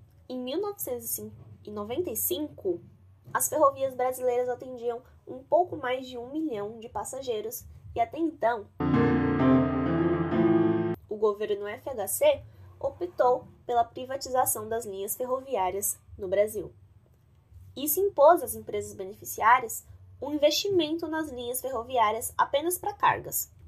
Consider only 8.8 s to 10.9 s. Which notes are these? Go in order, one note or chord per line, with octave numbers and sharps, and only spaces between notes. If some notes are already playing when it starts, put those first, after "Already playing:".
Already playing: F2 D3
A#2 A#3
C3 C4
E3
F3
E3
A2 E3 F3